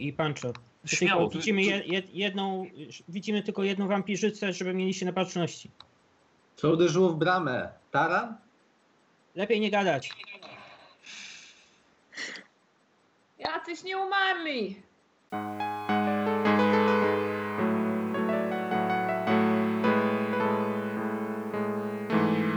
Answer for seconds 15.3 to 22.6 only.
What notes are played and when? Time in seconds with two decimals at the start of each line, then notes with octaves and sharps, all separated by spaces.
15.32 G#2 G#3 F#5
15.60 G#5
15.89 G#2 G#3 F#5
16.07 D5
16.26 A4
16.45 G#2 G#3 G#4
16.59 B4
16.73 A4
16.88 B4
17.02 G#2 G#3
17.58 A2 F#3 A3
18.14 A2 F#3 A3 C#5
18.29 E5
18.33 D5
18.52 F#5
18.71 A2 F#3 A3 F#5
18.90 F#5
19.09 E5
19.27 A2 F#3 A3 F#5
19.84 A2 G#3 B4
20.33 B4
20.40 A2 G#3 A4
20.97 A2 G#3
21.54 A2 G#3
22.10 G#2 E3 A3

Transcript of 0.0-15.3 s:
i Pancho. Śmiało. Tylko widzimy, je, jed- jedną, widzimy tylko jedną wampirzycę, żeby mieli się na baczności. Co uderzyło w bramę? Taran? Lepiej nie gadać. Jacyś nie umarli!